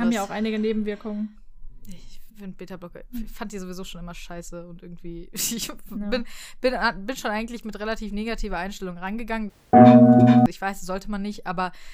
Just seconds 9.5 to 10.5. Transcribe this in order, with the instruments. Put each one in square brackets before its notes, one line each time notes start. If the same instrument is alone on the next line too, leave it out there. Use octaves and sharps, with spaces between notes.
[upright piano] B2 A#3 D#5 F#5
B2 A#3